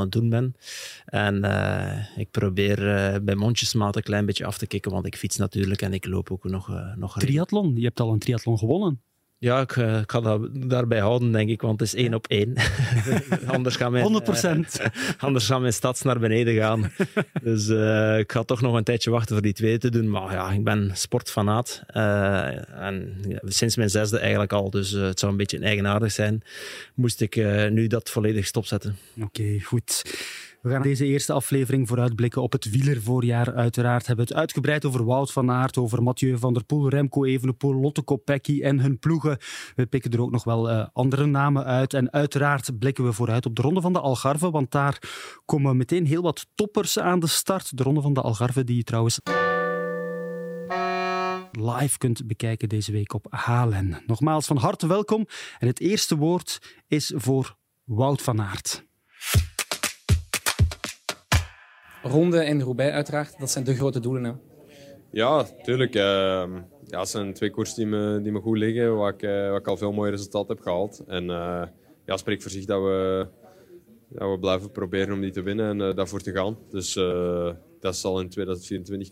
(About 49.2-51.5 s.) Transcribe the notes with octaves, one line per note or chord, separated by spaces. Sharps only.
F3 D4 F#4 B4 A6
F#3 F5 A#6